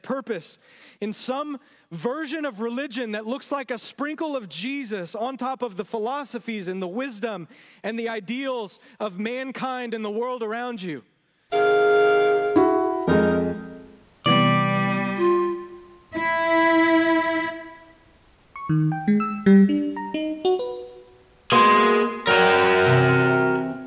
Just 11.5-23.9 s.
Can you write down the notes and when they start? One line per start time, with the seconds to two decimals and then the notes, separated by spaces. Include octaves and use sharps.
11.52 C3 D#3 G#4 F5
12.56 E4 F#4
13.08 F2 D3 G#3 D#4 A#4
14.26 C3 E3 G3 B3 D5
15.17 F4
16.16 E4
18.56 C#6
18.69 D#3
18.92 G5
19.08 G#3
19.20 E6
19.46 G3
19.69 D4
19.96 A#5
20.14 D#4
20.45 F#4
20.59 B4
21.52 A#3 B3 F#4 G#4 C6
22.27 F#3 G3 F#4 A#4
22.86 C3 E3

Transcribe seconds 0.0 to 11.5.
purpose in some version of religion that looks like a sprinkle of Jesus on top of the philosophies and the wisdom and the ideals of mankind and the world around you.